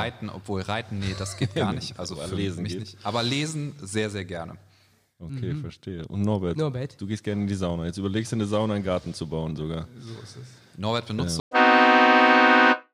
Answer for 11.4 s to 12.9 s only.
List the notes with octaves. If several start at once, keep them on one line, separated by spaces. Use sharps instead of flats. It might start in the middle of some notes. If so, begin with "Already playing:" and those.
B3 C4 D#4 F#4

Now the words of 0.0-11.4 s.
Reiten, obwohl Reiten, nee, das geht gar nicht. Also für lesen mich geht. nicht. Aber lesen sehr, sehr gerne. Okay, mhm. verstehe. Und Norbert, Norbert, du gehst gerne in die Sauna. Jetzt überlegst du in der Sauna einen Garten zu bauen sogar. So ist es. Norbert, benutzt ähm.